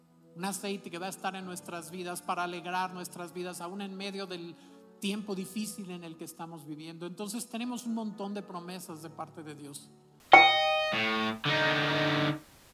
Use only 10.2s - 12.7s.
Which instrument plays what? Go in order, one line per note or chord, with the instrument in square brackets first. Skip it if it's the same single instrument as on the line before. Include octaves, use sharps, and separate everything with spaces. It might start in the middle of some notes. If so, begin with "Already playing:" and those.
[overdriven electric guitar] D#5 [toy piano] G5
[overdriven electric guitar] A2
D3 D#4